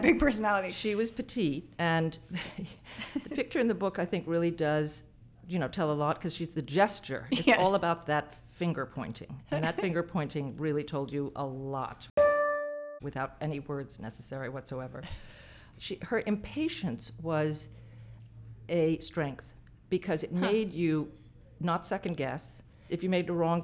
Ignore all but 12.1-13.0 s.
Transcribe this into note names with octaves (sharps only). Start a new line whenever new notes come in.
D5